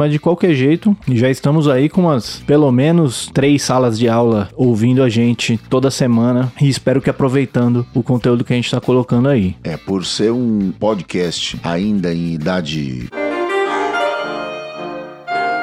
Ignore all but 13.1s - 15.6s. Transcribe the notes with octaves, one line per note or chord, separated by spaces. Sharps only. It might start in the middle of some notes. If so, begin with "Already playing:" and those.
D#2 D#3 A#3 D4 G4
F4
G4
D#2 D#3 A#3 D4 G#4
G#4
F5
D5
D#5
D2 D3 F3
D2 D3 F3
D2 C3 D#3 F5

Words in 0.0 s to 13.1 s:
mas de qualquer jeito, já estamos aí com umas, pelo menos, três salas de aula ouvindo a gente toda semana. E espero que aproveitando o conteúdo que a gente está colocando aí. É, por ser um podcast ainda em idade